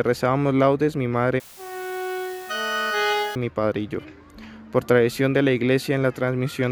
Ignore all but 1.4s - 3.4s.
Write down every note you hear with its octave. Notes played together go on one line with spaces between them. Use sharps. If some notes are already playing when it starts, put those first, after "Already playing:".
F#4
A3 D#5 F#6
G#4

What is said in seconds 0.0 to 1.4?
rezábamos laudes mi madre,